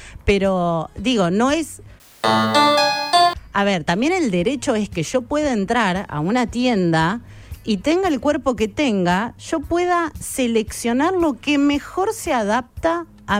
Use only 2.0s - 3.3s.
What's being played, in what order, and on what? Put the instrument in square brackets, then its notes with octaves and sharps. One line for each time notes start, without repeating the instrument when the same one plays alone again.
[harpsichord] A2
D4
G#5
F4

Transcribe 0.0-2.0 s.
pero digo, no es